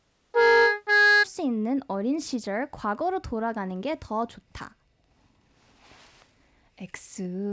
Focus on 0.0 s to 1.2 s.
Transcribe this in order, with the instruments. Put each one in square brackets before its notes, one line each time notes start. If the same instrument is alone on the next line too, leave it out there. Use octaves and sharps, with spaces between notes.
[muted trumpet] G#4 [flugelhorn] A#4
[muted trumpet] G#4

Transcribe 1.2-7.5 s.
수 있는 어린 시절 과거로 돌아가는 게더 좋다. X.